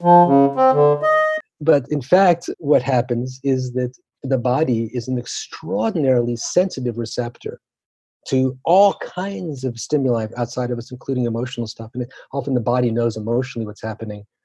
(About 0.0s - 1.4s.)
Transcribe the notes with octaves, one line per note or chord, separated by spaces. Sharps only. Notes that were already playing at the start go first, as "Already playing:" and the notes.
F3
C#3
C4
D3
D#5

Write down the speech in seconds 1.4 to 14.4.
But in fact, what happens is that the body is an extraordinarily sensitive receptor to all kinds of stimuli outside of us, including emotional stuff. And often the body knows emotionally what's happening